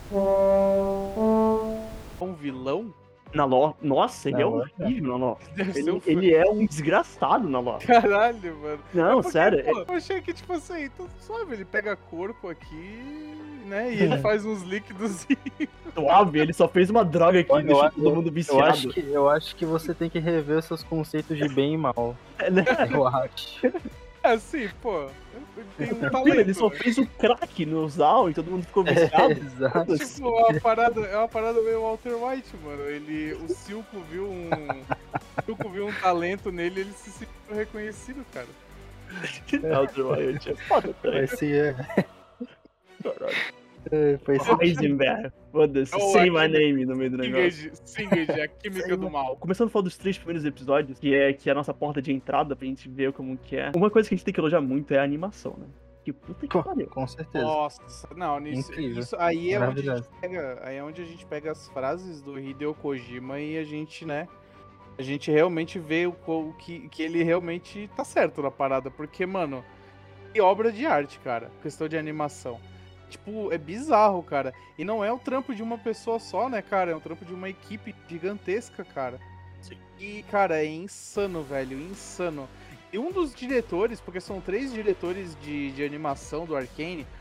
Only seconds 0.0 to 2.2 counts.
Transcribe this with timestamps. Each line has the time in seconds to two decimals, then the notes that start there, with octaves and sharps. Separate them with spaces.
0.13 G3
1.17 A3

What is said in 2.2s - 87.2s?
um vilão? Na lore. Nossa, ele é horrível na lore. Ele, um ele é um desgraçado na lore. Caralho, mano. Não, Porque, sério. pô, eu achei que, tipo assim, tu sabe, ele pega corpo aqui, né? E ele faz uns líquidos e. É suave, ele só fez uma droga aqui, deixou eu- todo mundo Eu viciado. acho, que, eu acho que você tem que rever os seus conceitos de bem e mal. É, né? Eu acho. Assim, pô, tem um Ele talento. só né? fez o crack no Zal e todo mundo ficou É, viciado. exato. Tipo, é uma parada, é uma parada meio Walter White, mano. Ele, o Silco viu um, o Silco viu um talento nele, ele se sentiu reconhecido, cara. Walter White é foda, cara. Esse é. Caralho. É, Foi Heisenberg. Foda-se, say my name no meio do negócio. Singed, Singed, a química do mal. Começando a falar dos três primeiros episódios, que é, que é a nossa porta de entrada pra gente ver como que é. Uma coisa que a gente tem que elogiar muito é a animação, né? Que puta que pariu. com certeza. Nossa, não, nisso, Incrível. isso aí é onde a gente pega, aí é onde a gente pega as frases do Hideo Kojima e a gente, né, a gente realmente vê o, o que, que ele realmente tá certo na parada, porque, mano, que obra de arte, cara, questão de animação. Tipo, é bizarro, cara. E não é o trampo de uma pessoa só, né, cara? É um trampo de uma equipe gigantesca, cara. Sim. E, cara, é insano, velho, insano. E um dos diretores, porque são três diretores de, de animação do Arcane,